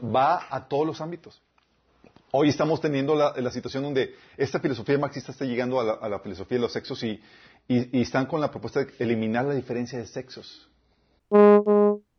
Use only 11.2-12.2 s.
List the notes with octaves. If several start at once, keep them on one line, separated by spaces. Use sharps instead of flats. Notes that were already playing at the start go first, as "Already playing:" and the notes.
G#3
G#3